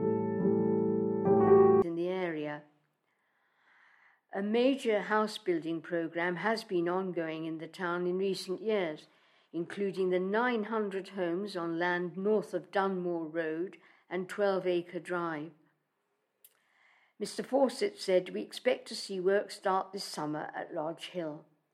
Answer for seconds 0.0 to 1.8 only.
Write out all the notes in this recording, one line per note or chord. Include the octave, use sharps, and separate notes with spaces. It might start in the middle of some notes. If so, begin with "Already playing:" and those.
Already playing: A2 E3 G3 A4
A2 E3 G3
A2 E3 G3 G4
F#4
G4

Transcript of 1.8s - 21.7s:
in the area. A major house building program has been ongoing in the town in recent years, including the 900 homes on land north of Dunmore Road and 12 Acre Drive. Mr. Fawcett said, We expect to see work start this summer at Lodge Hill.